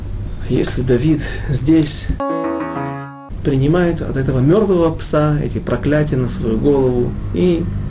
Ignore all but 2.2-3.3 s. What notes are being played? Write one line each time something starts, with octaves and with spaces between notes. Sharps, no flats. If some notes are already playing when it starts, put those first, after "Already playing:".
Already playing: C#4
E3
E2
E2
C#3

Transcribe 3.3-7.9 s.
принимает от этого мертвого пса эти проклятия на свою голову и